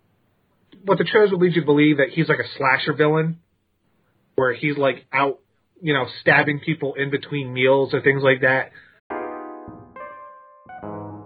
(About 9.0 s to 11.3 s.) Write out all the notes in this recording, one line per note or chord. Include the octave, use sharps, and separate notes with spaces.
B3 D#4 F4 G4 G#4
C5 D5
F#5
G#2 E3